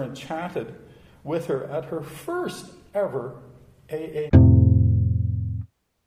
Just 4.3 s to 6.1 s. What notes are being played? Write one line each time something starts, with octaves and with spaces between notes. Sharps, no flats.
F2 A2 C3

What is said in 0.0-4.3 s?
and chatted with her at her first ever AA